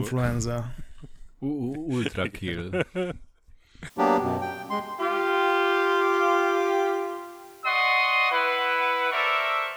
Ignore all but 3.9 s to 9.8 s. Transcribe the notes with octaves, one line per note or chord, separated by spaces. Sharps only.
F#3 A#3 B3 D4 G4
F#2 B2
G5
G#3 C6
F4 G4
D5 D#5 F#5 C6 C#6 D#6
E4 B4 F#5
A4 A#4 C5 D5 E5 C#6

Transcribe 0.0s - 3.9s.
influenza. Ultra kill.